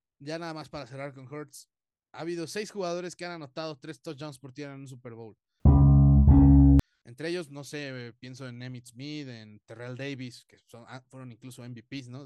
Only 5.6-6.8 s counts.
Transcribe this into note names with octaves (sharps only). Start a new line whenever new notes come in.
C#2
C#2 C#4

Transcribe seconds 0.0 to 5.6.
ya nada más para cerrar con Hurts, ha habido seis jugadores que han anotado tres touchdowns por tierra en un Super Bowl.